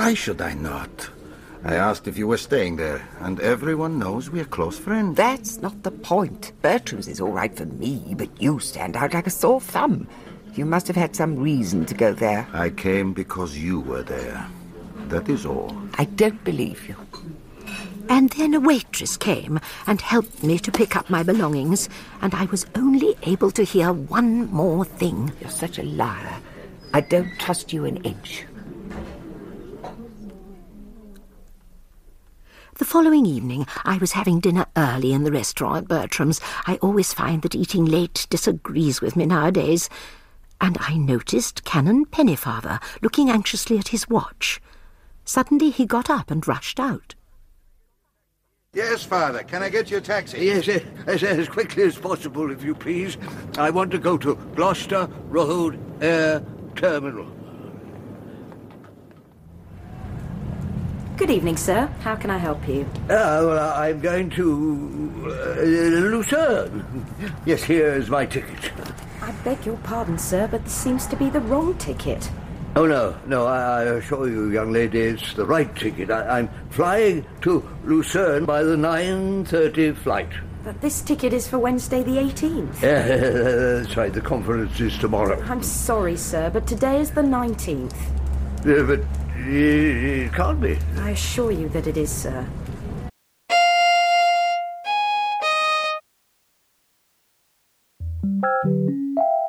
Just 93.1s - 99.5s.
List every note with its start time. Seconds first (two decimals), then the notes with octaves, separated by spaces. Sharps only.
93.50 F5
94.85 G#5
95.42 D#5
98.00 E2
98.23 G3
98.43 C5 G5 E6 F6 G#6
98.64 D3 F#3 G4 B4
98.88 C#4
99.17 E5 F5 G5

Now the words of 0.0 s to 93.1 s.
Why should I not? I asked if you were staying there, and everyone knows we're close friends. That's not the point. Bertram's is all right for me, but you stand out like a sore thumb. You must have had some reason to go there. I came because you were there. That is all. I don't believe you. And then a waitress came and helped me to pick up my belongings, and I was only able to hear one more thing. You're such a liar. I don't trust you an inch. The following evening, I was having dinner early in the restaurant at Bertram's. I always find that eating late disagrees with me nowadays. And I noticed Canon Pennyfather looking anxiously at his watch. Suddenly he got up and rushed out. Yes, Father. Can I get you a taxi? Yes, eh, as, as quickly as possible, if you please. I want to go to Gloucester Road Air Terminal. Good evening, sir. How can I help you? Ah, well, I'm going to uh, Lucerne. Yes, here's my ticket. I beg your pardon, sir, but this seems to be the wrong ticket. Oh, no, no, I, I assure you, young lady, it's the right ticket. I, I'm flying to Lucerne by the 9.30 flight. But this ticket is for Wednesday the 18th. Yeah, that's right, the conference is tomorrow. I'm sorry, sir, but today is the 19th. Yeah, but it can't be. I assure you that it is, sir.